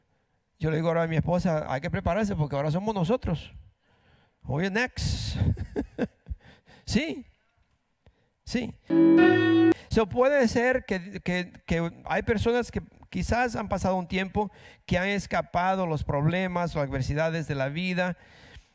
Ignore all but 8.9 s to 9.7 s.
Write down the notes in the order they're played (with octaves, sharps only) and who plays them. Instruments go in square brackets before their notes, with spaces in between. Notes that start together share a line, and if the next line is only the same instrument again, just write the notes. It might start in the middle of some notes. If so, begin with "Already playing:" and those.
Already playing: [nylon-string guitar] E3 G#3 C#4 E4
[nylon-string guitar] A2 [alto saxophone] F#4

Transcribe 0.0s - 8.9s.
yo le digo ahora a mi esposa, hay que prepararse porque ahora somos nosotros. Oye, next. sí, sí.